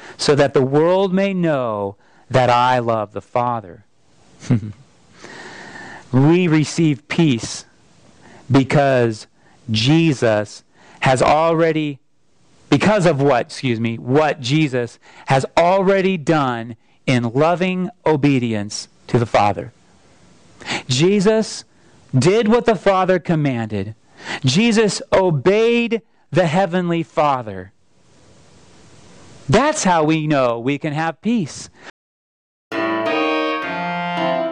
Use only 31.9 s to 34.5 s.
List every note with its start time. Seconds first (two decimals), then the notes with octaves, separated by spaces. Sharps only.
32.72 A2 G3 E4
33.06 A#3 D#4 C#5 D#5 G5
33.62 F#2 F3 F4
34.17 C4 E4